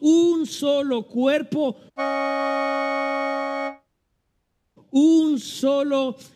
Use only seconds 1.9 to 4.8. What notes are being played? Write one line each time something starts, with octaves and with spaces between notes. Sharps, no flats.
C#4 D#5 F#5 C#6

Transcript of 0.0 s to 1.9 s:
un solo cuerpo,